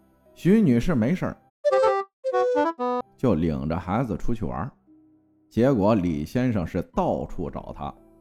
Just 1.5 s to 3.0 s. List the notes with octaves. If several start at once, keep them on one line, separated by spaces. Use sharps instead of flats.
D5
G4 C5
A4
G4
C5
F#4 B4
D4
E4
B3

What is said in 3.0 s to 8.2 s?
就领着孩子出去玩，结果李先生是到处找她，